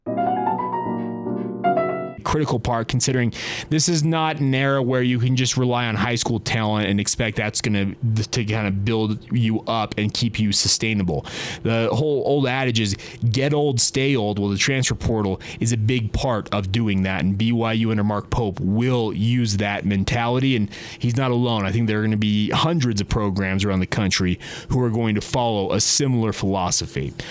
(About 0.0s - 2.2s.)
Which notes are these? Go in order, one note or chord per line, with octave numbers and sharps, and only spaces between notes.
A#2 G3 C4 E4 D#5
F5
F#5
G#5
B2 F#3 B3 A5
B5
A#5
A#2 F#3 A#3 D#4
B2 G3 A#3 D4 F4
C#3 F#3 B3 D#4 F5
E5
E5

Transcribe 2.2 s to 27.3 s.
critical part considering this is not an era where you can just rely on high school talent and expect that's going to to kind of build you up and keep you sustainable. The whole old adage is get old, stay old. Well, the transfer portal is a big part of doing that, and BYU BYU under Mark Pope will use that mentality, and he's not alone. I think there are going to be hundreds of programs around the country who are going to follow a similar philosophy.